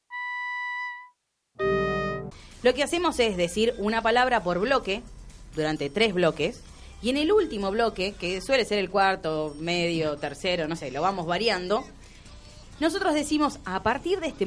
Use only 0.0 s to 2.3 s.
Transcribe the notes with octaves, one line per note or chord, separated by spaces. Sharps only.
B5
B1 D3 G3 G4 D#5